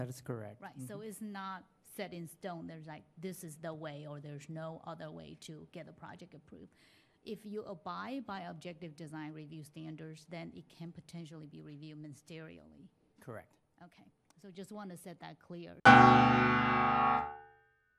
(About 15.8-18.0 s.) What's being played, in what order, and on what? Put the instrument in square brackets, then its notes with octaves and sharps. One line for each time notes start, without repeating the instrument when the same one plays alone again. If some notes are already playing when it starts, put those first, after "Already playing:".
[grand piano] D2 B2 G5 F#6